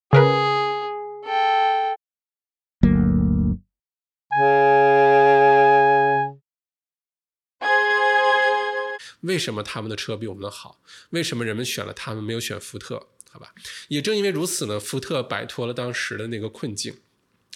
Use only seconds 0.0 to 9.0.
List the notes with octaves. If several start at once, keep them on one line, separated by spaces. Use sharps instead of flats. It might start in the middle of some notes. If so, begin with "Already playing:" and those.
C#3 G#4 A#4 B4
A4 G5
G1 D2 F#3 A#3
C#3 G#5
G#4 C5 C6 G#6